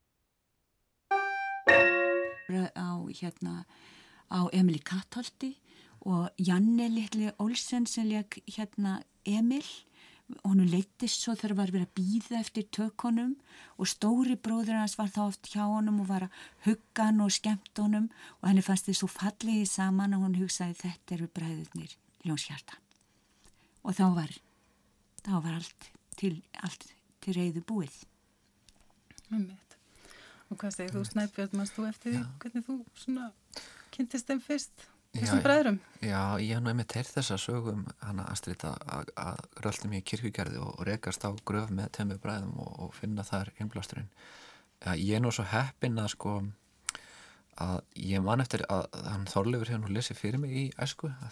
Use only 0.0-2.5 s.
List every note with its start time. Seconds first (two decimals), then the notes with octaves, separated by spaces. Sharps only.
1.11 G5
1.67 F4 C#5 A#6 E7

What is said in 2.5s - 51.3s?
á hérna á Emil Kattholti og Janne litli Olsen sem leik hérna Emil. Og hann leittist svo þegar var verið að býða eftir tökunum og stóri bróður hans var þá oft hjá honum og var að hugga hann og skemmt honum og henni fannst þið svo fallegi saman og hann hugsaði þetta eru bræðurnir ljónshjarta. Og þá var þá var allt til, til reyðu búið. Mummi Og hvað segir þú Snæbjörn, mannst þú eftir því hvernig þú svona kynntist þeim fyrst þessum bræðurum? Já, ég hef náttúrulega teirt þessa sögum hana Astrid að röldi mér í kirkugerði og, og rekast á gröf með tömmu bræðum og, og finna þar innblásturinn. Ég er nú svo heppin að sko að ég man eftir að hann Þorleifur hefur nú lesið fyrir mig í æsku að